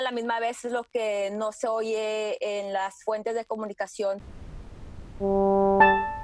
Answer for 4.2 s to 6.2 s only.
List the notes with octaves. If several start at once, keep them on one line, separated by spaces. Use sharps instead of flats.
G3
A5